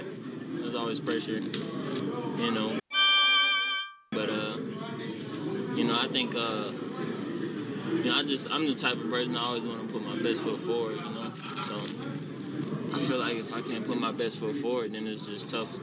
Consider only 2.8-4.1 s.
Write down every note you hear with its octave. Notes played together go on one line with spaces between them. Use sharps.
D6 G6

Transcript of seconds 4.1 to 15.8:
But uh, you know, I think uh, you know, I just I'm the type of person I always want to put my best foot forward. You know, so I feel like if I can't put my best foot forward, then it's just tough